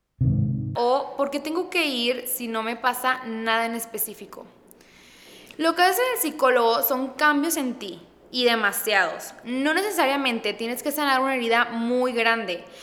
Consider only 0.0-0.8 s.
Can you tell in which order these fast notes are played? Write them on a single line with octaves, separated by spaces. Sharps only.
C3 D#3 G#2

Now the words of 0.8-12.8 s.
¿O por qué tengo que ir si no me pasa nada en específico? Lo que hace el psicólogo son cambios en ti, y demasiados. No necesariamente tienes que sanar una herida muy grande.